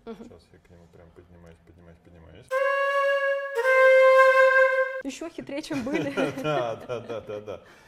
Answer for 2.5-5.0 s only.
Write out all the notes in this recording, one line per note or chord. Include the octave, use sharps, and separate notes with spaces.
C5
C#5
A#4
C5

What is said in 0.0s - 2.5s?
Угу. Сейчас я к нему прям поднимаюсь, поднимаюсь, поднимаюсь.